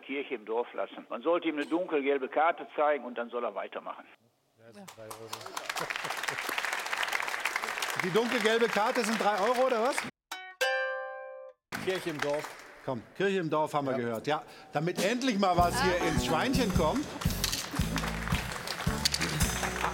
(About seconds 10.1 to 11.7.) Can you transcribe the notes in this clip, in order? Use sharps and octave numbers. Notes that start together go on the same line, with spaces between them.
F#4
C5 D5 G5